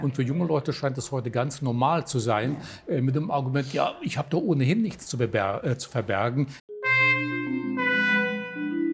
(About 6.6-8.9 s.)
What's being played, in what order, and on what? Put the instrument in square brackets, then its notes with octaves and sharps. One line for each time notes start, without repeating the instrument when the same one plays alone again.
[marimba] G#4
[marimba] B2 [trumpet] C5
[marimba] D4
D4
F4
C4
G#3
[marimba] F3 [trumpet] B4
[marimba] G#3
G#3
F3
F3
D4
E4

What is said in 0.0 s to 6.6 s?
Und für junge Leute scheint es heute ganz normal zu sein, äh, mit dem Argument, ja, ich habe doch ohnehin nichts zu, äh, zu, verbergen.